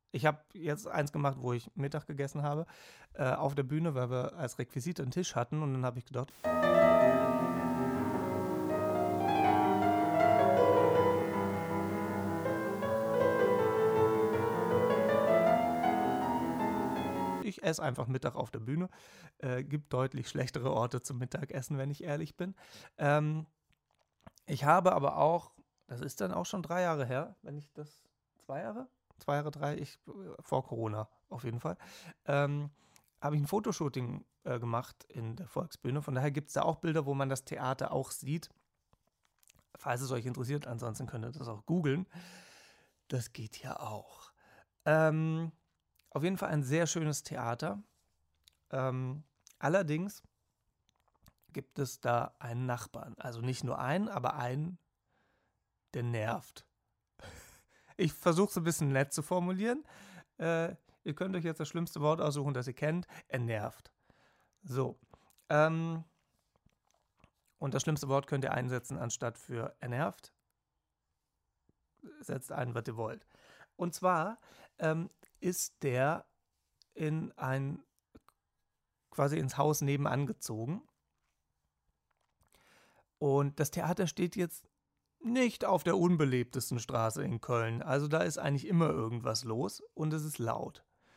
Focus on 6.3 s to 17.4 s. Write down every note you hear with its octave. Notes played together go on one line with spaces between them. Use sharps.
E2 D#5
F3 D5
E5
E2 D#5
C3 D#5
E2
F3
E2
C3
G#2
F#3
G#2
D#3
G#2 D#5
F#3
F5
G#2
G5
D#3 G#5
G5
G#2 F#5
G3
G#2 F5
E3
E5
G#2 F5
G3 C#5
G#2 B4
B4
E3 A#4
G2 B4
G#3
G2
E3
G2
G#3
G2
E3
A2 C5
G3
A2 C#5
E3
B4
A2 C5
G3 B4
A2 A4
E3 A4
A2 A4
G#3
A2 A#4
F3
A2 B4
G#3 C#5
A2 D5
F3 E5
E2 F5
E3
G#3 F#5
C3
E2 A#5
E3
G#3 A5
C3
F#2 G#5
F#3 A#5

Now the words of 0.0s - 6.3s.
Ich habe jetzt eins gemacht, wo ich Mittag gegessen habe, äh, auf der Bühne, weil wir als Requisite einen Tisch hatten. Und dann habe ich gedacht,